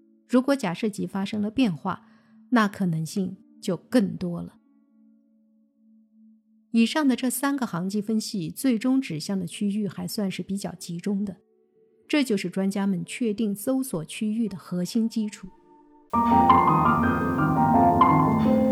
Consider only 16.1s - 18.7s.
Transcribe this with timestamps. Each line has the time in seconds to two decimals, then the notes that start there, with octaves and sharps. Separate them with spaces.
16.13 A#3 A#5 D6
16.31 F2 G5 A#5
16.49 F2 A5 C6
16.67 D#3 C6 D#6
16.85 A#3 D6 F6
17.03 F2 D#6 G6
17.21 F2
17.38 D#3 D6 F6
17.56 A#3 G5 A#5
17.74 F2 F5 A5
17.92 F2
18.01 A5 C6
18.09 D#3
18.27 A3
18.45 C4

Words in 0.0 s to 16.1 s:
如果假设级发生了变化，那可能性就更多了。以上的这三个航迹分析最终指向的区域还算是比较集中的，这就是专家们确定搜索区域的核心基础，